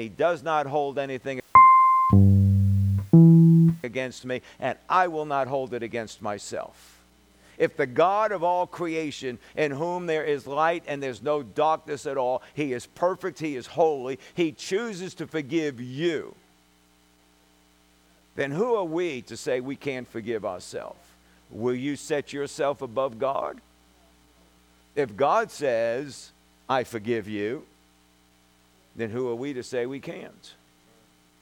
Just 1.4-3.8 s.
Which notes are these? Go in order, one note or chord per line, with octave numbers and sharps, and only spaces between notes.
C6
G2
E3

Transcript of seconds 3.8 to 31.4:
against me, and I will not hold it against myself. If the God of all creation, in whom there is light and there's no darkness at all, He is perfect, He is holy, He chooses to forgive you, then who are we to say we can't forgive ourselves? Will you set yourself above God? If God says, I forgive you, then who are we to say we can't?